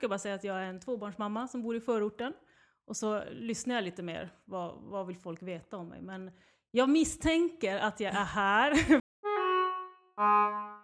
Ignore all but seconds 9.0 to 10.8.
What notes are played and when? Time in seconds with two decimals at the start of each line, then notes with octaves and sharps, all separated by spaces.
9.25 G#4
9.37 F#4
10.18 G#3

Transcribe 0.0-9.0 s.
jag bara säga att jag är en tvåbarnsmamma som bor i förorten. Och så lyssnar jag lite mer. Vad, vad vill folk veta om mig? Men jag misstänker att jag är här